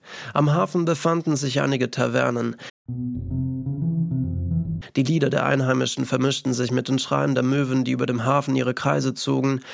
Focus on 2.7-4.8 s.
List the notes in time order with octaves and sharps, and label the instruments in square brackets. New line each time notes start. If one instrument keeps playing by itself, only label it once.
[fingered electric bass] B2
F1
C3
C#3
E3
C3
F2
E3
G1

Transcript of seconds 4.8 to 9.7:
Die Lieder der Einheimischen vermischten sich mit den Schreien der Möwen, die über dem Hafen ihre Kreise zogen.